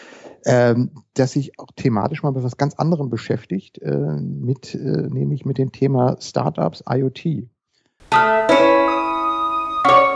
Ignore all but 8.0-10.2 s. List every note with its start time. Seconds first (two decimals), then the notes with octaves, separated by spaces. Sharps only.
8.12 A3 E5 A5 D#6 F6
8.49 C#4 E4 B4 C#5
8.88 D#6
9.85 C#4 C#5 F#5 C#6 D6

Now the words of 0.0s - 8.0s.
ähm, dass sich auch thematisch mal mit was ganz anderem beschäftigt, äh, mit, äh, nämlich mit dem Thema Startups IoT.